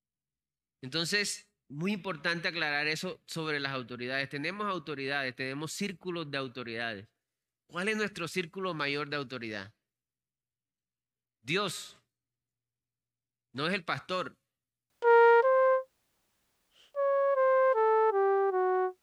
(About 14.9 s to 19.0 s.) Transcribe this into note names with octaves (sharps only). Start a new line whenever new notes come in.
A#4
C5
C#5
C5
A4
G4
F#4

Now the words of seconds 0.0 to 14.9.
Entonces, muy importante aclarar eso sobre las autoridades. Tenemos autoridades, tenemos círculos de autoridades. ¿Cuál es nuestro círculo mayor de autoridad? Dios. No es el pastor,